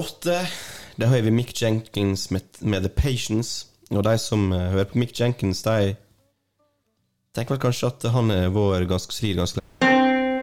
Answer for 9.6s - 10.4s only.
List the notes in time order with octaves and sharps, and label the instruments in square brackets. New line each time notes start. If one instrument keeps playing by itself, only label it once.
[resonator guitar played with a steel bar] C4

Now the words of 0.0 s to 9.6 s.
åtte, der har vi Mick Jenkins med, med The Patience. Og de som eh, hører på Mick Jenkins, de tenker vel kanskje at han har vært ganske solid ganske